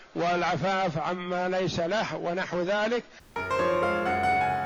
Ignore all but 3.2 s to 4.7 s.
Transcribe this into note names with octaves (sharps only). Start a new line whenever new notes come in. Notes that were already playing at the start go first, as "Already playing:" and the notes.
F#2 A#4
C5
F3 C#5
G#3 F5
F#2 F#5
F#5
C#3
G#5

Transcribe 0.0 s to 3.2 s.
والعفاف عما ليس له ونحو ذلك